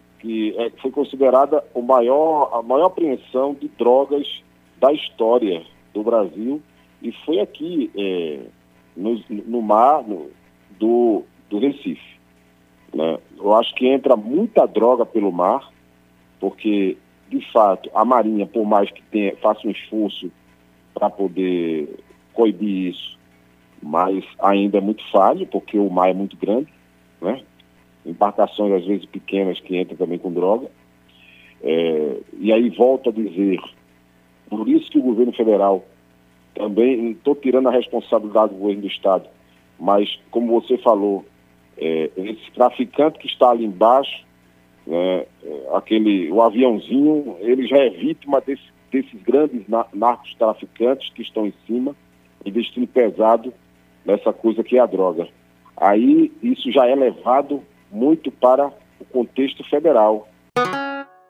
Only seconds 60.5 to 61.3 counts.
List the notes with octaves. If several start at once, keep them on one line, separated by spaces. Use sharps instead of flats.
B3
F#3
C#4